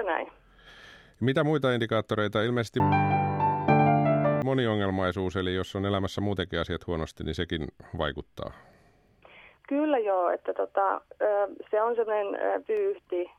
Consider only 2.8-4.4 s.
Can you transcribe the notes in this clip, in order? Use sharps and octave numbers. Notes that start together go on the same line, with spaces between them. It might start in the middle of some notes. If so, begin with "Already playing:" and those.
Already playing: G2 D3 G3 A5
G5
G5
A5
D3 A3 D4 G5
G5
F5
E5
D5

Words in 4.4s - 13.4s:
moniongelmaisuus, eli jos on elämässä muutenkin asiat huonosti, niin sekin vaikuttaa. Kyllä joo, että tota, se on sellainen vyyhti,